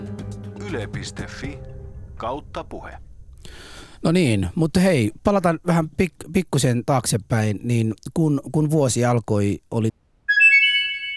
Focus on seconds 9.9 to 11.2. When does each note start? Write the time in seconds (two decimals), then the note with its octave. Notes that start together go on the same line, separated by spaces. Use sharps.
10.29 G#6
10.40 E7
10.51 C#7
10.62 F#7